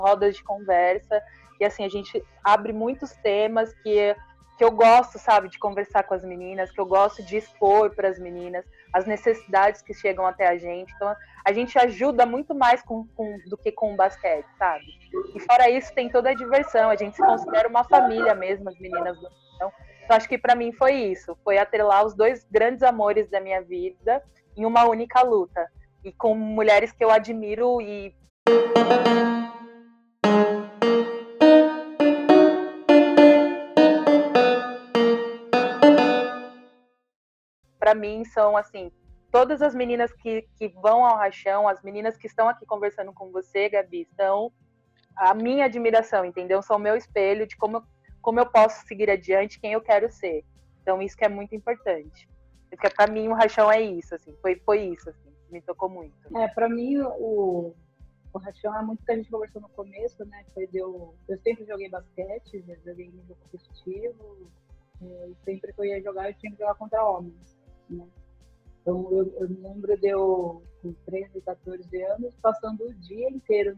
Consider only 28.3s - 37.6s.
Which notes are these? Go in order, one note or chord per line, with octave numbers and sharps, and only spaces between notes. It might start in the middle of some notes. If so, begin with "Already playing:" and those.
A#3
A#3
B3
A#3
G#3
A#3
B3 D#4
D4 F4
D#4 F#4
D4 F4
D4 F4
B3 D#4
D4
B3
A#3
B3
D4
B3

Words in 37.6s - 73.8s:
para mim são assim todas as meninas que, que vão ao rachão, as meninas que estão aqui conversando com você, Gabi, são a minha admiração, entendeu? São o meu espelho de como, como eu posso seguir adiante, quem eu quero ser. Então, isso que é muito importante. Porque para mim o rachão é isso, assim, foi, foi isso, assim, me tocou muito. É, para mim o, o Rachão é muito que a gente conversou no começo, né? Foi eu, eu sempre joguei basquete, já joguei nível competitivo, é, sempre que eu ia jogar, eu tinha que jogar contra homens, né? Então, eu, eu me lembro de eu, com 13, 14 anos, passando o dia inteiro